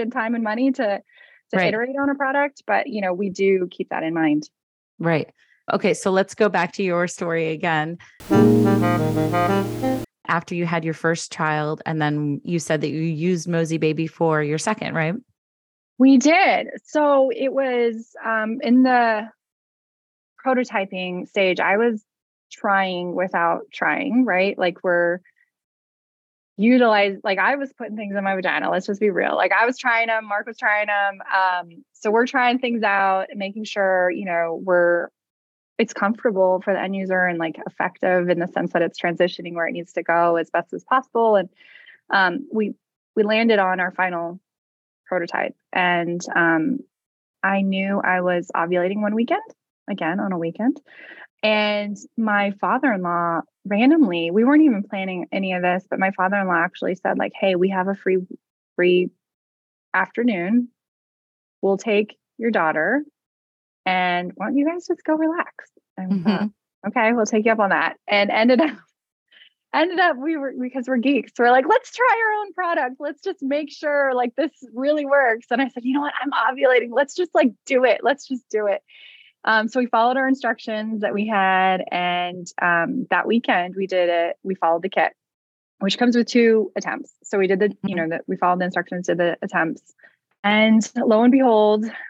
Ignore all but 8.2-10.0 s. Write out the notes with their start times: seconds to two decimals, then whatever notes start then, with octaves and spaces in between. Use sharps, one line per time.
8.30 A#2 G3 G#3 D#4
8.64 G3
8.81 F3
8.98 D#3
9.15 D#3
9.32 F3
9.48 G3
9.82 C4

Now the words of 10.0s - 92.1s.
After you had your first child, and then you said that you used Mosie Baby for your second, right? We did. So it was um, in the prototyping stage. I was trying without trying, right? Like we're utilize like I was putting things in my vagina. Let's just be real. Like I was trying them, Mark was trying them. Um, so we're trying things out making sure, you know, we're it's comfortable for the end user and like effective in the sense that it's transitioning where it needs to go as best as possible. And um, we we landed on our final prototype, and um, I knew I was ovulating one weekend again on a weekend, and my father-in-law randomly we weren't even planning any of this, but my father-in-law actually said like, "Hey, we have a free free afternoon. We'll take your daughter and why don't you guys just go relax? And mm-hmm. thought, okay, we'll take you up on that. And ended up ended up we were because we're geeks we're like let's try our own product let's just make sure like this really works and i said you know what i'm ovulating let's just like do it let's just do it um, so we followed our instructions that we had and um, that weekend we did it we followed the kit which comes with two attempts so we did the you mm-hmm. know that we followed the instructions did the attempts and lo and behold,